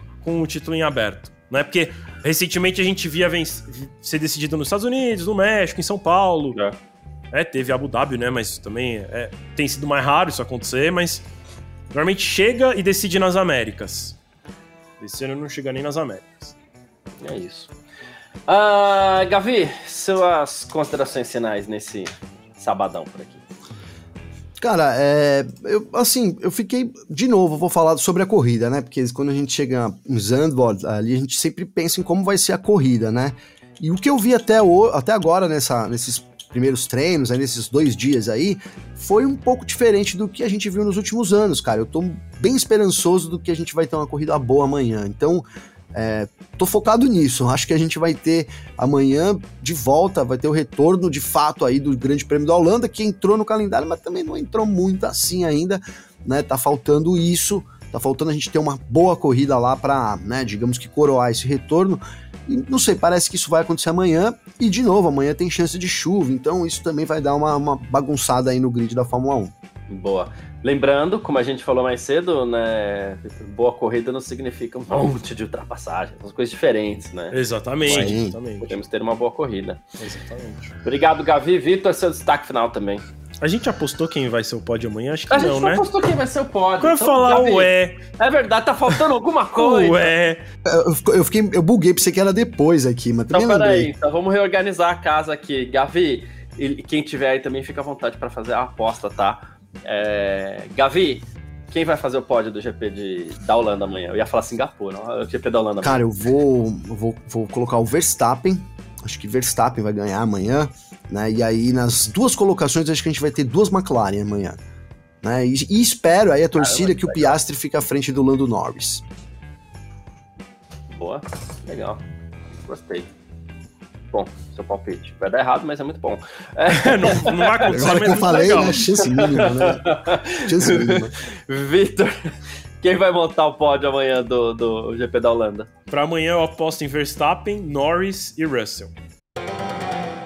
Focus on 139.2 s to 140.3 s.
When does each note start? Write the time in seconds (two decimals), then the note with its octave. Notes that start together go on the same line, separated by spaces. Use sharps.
139.36 F2 F3
139.47 G2 G3
139.59 G2 G3
139.69 F2 F3
139.80 F#2 F#3
139.91 F2 F3
140.03 E3